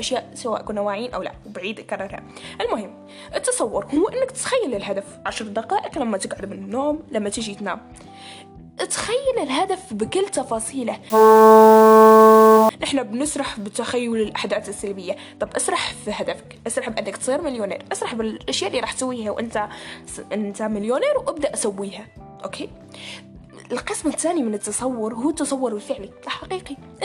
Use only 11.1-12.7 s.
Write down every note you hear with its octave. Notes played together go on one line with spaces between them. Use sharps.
A3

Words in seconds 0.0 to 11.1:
أشياء سواء كنا واعيين أو لا وبعيد أكررها المهم التصور هو أنك تتخيل الهدف. عشر دقائق لما تقعد من النوم لما تجي تنام. تخيل الهدف بكل تفاصيله.